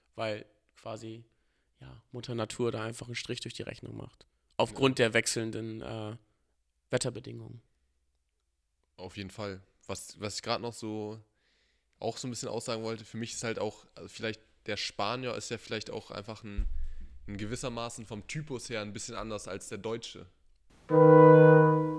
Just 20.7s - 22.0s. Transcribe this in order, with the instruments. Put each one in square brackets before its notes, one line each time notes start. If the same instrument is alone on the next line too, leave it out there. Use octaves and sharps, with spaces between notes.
[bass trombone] D#3 [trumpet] B4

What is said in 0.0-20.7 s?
weil quasi ja, Mutter Natur da einfach einen Strich durch die Rechnung macht. Aufgrund der wechselnden äh, Wetterbedingungen. Auf jeden Fall. Was, was ich gerade noch so auch so ein bisschen aussagen wollte, für mich ist halt auch, also vielleicht der Spanier ist ja vielleicht auch einfach ein, ein gewissermaßen vom Typus her ein bisschen anders als der Deutsche.